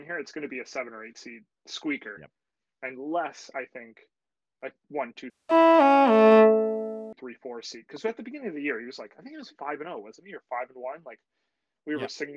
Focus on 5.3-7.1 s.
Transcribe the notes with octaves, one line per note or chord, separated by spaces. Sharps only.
E4
C#4
A3